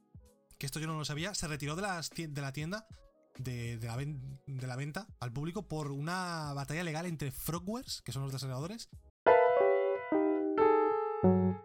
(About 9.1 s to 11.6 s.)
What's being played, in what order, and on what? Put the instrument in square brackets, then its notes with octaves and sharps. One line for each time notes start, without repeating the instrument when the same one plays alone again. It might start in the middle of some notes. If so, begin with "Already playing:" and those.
[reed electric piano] A#4 A5 B5 [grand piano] B4 E5 F5
[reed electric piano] G4 C#5
D#4 G4
[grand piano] G#4 A4
[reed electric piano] G2 F#3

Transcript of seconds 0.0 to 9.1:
que esto yo no lo sabía, se retiró de, la tienda de, la venta al público por una batalla legal entre Frogwares, que son los desarrolladores,